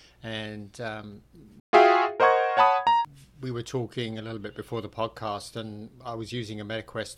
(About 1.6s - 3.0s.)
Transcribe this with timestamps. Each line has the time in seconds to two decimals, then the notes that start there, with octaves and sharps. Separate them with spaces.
1.73 F4 F#4 G#4 E5 F5 G5
2.20 A#4 C5 D#5 F#5 C#6 G#6
2.57 C#5 F#5 A5 B5 D#6
2.87 A#5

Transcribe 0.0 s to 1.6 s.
And um,